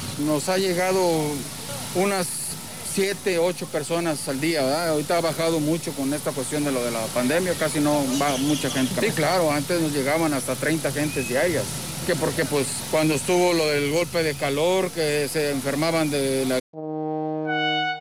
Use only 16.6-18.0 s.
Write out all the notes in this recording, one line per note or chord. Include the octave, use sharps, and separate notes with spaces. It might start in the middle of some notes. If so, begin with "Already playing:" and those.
D#3
F#5